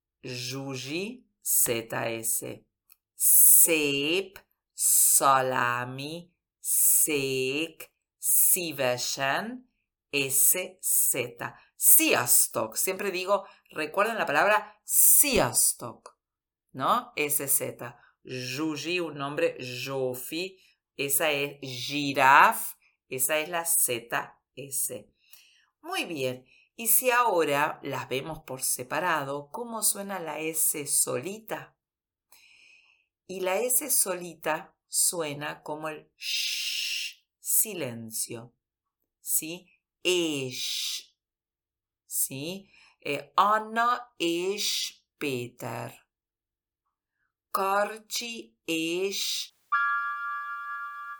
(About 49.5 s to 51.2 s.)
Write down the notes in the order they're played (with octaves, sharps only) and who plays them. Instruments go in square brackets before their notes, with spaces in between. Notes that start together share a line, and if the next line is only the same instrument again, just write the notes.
[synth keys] D6 F6 G#6